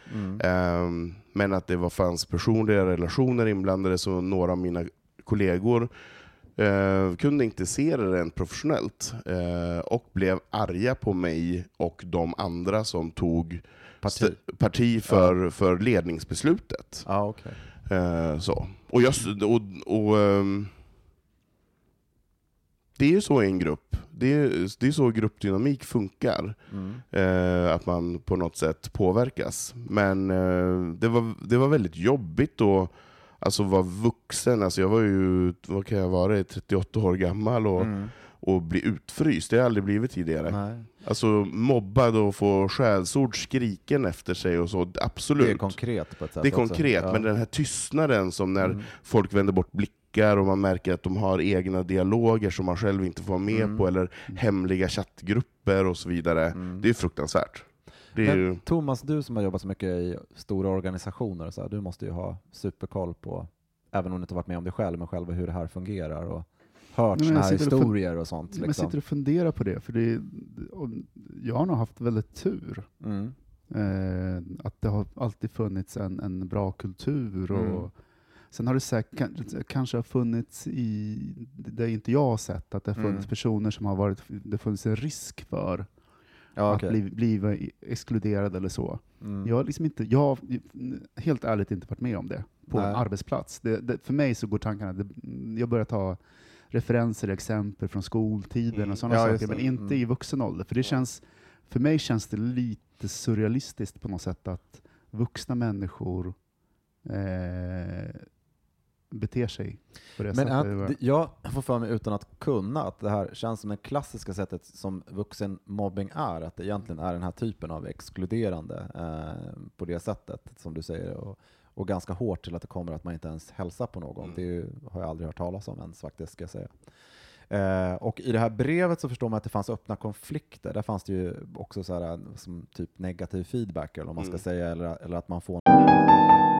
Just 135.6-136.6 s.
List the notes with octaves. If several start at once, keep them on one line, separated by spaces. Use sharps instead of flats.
C3 D#3 G3 B3 G5
G#5
A5
A5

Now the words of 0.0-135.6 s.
Mm. Ehm, men att det var, fanns personliga relationer inblandade, så några av mina kollegor eh, kunde inte se det rent professionellt eh, och blev arga på mig och de andra som tog Parti. parti för, för ledningsbeslutet. Ja, okej. Eh, så. Och, jag, och, och, ehm, det är ju så i en grupp. Det är, det är så gruppdynamik funkar. Mm. Eh, att man på något sätt påverkas. Men eh, det, var, det var väldigt jobbigt att alltså, vara vuxen. Alltså, jag var ju, vad kan jag vara, 38 år gammal och, Mm. Och bli utfryst. Det har jag aldrig blivit tidigare. Nej. Alltså mobbad och få skällsord skriken efter sig och så, absolut. Det är konkret på ett sätt Det är konkret, Ja. men den här tystnaden som när Mm. folk vänder bort blickar och man märker att de har egna dialoger som man själv inte får vara med Mm. på, eller hemliga chattgrupper och så vidare. Mm. Det är fruktansvärt. Det är ju, Thomas, du som har jobbat så mycket i stora organisationer, så här, du måste ju ha superkoll på, även om du inte varit med om det själv, men själva hur det här fungerar och hört jag här sitter och historier och sånt. Men jag Liksom. sitter och funderar på det, för det, jag har nog haft väldigt tur. Mm. Eh, att det har alltid funnits en, en bra kultur. Och Mm. Sen har det säkert, kan- kanske har funnits i, det inte jag har sett, att det har funnits Mm. personer som har varit, det funnits en risk för Ja, att okej. bli, bli exkluderad eller så. Mm. Jag har liksom inte, jag har helt ärligt inte varit med om det på Nej. en arbetsplats. Det, det, för mig så går tankarna, det, jag börjar ta referenser, exempel från skoltiden Mm. och sådana Ja, saker, men inte Mm. i vuxen ålder. För det känns, för mig känns det lite surrealistiskt på något sätt att vuxna människor eh, beter sig på det Men sättet. att, jag får för mig utan att kunna att det här känns som det klassiska sättet som vuxenmobbing är, att det egentligen är den här typen av exkluderande eh, på det sättet som du säger och, och ganska hårt till att det kommer att man inte ens hälsar på någon. Mm. Det ju, har jag aldrig hört talas om ens faktiskt, ska jag säga. Eh, och i det här brevet så förstår man att det fanns öppna konflikter. Där fanns det ju också så här, som typ negativ feedback, eller vad man ska Mm. säga, eller, eller att man får